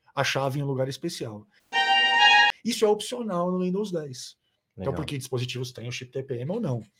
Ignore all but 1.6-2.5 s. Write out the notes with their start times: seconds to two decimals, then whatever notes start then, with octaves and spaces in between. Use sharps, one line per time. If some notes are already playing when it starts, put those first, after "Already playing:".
1.73 G5 A#5
2.20 G#5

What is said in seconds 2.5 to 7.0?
Isso é opcional no Windows 10. Então, Legal. Então, porque dispositivos têm o chip TPM ou não.